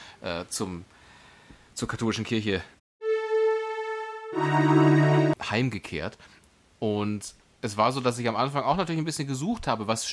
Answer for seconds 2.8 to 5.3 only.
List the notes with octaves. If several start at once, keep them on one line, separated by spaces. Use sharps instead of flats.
A4
D3 D#4 E4 F#4 A#5